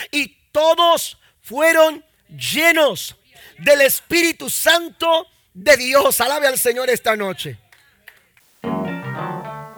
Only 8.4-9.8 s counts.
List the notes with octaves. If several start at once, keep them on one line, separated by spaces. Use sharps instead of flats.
F#2 E3 G#3 A#3
F3 C#4 A#4 D5 A5
C3 G3 A#4
D2 D#3 F3 F#3 D5 A5
A3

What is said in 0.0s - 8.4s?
y todos fueron llenos del Espíritu Santo de Dios. Alabe al Señor esta noche.